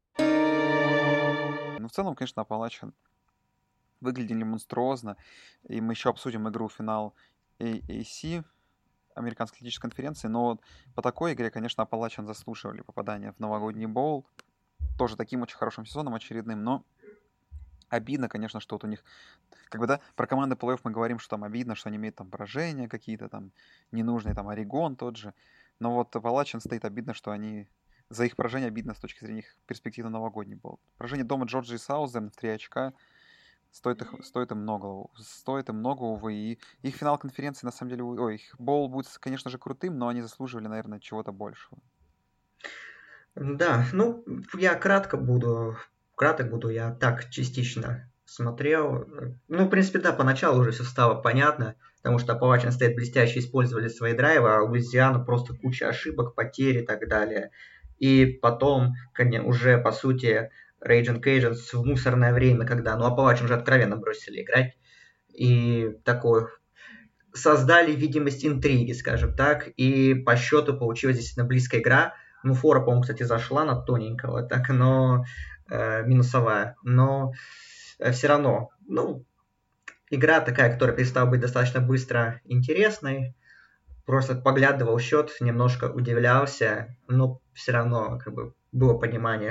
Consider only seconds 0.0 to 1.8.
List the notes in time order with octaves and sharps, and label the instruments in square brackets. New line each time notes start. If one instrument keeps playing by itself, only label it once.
[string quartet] D3 A#4 D5 [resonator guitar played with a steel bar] C#4 D#4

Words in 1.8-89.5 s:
Но в целом, конечно, Апалачин выглядели монструозно. И мы еще обсудим игру финал AC, Американской атлетической конференции. Но по такой игре, конечно, Апалачин заслуживали попадания в новогодний боул. Тоже таким очень хорошим сезоном очередным, но обидно, конечно, что вот у них, как бы, да, про команды плей мы говорим, что там обидно, что они имеют там поражения какие-то там ненужные, там Орегон тот же, но вот Палачин стоит обидно, что они за их поражение обидно с точки зрения их перспективы новогодний был. Поражение дома Джорджии Саузерн в 3 очка стоит, их, стоит им много, стоит им много, увы, и их финал конференции, на самом деле, ой, их боул будет, конечно же, крутым, но они заслуживали, наверное, чего-то большего. Да, ну, я кратко буду, краток буду, я так частично смотрел. Ну, в принципе, да, поначалу уже все стало понятно, потому что Appalachian State блестяще использовали свои драйвы, а Луизиана просто куча ошибок, потерь и так далее. И потом, конечно, уже, по сути, Raging Cajuns в мусорное время, когда, ну, Appalachian уже откровенно бросили играть, и такое создали видимость интриги, скажем так, и по счету получилась действительно близкая игра. Ну, фора, по-моему, кстати, зашла на тоненького, так, но э, минусовая. Но э, все равно, ну, игра такая, которая перестала быть достаточно быстро интересной. Просто поглядывал счет, немножко удивлялся, но все равно как бы было понимание,